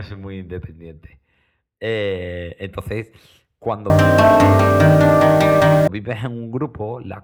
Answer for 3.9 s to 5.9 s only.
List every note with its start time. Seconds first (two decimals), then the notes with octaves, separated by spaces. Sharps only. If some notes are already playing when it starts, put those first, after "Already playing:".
Already playing: G2 D#3
3.99 C4
4.18 A3
4.40 G2
4.59 G3
4.80 D#3
5.00 D4
5.21 D#3
5.40 G3
5.62 D#3